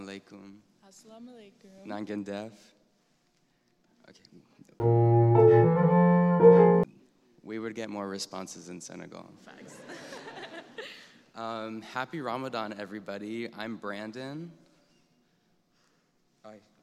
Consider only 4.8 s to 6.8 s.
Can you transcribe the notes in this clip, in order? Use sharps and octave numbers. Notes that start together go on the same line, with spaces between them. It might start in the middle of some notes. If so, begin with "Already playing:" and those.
Already playing: A#2 A#4
A#2 A4
A#2
E3
F3
E3
F3
F3 A#4
G#4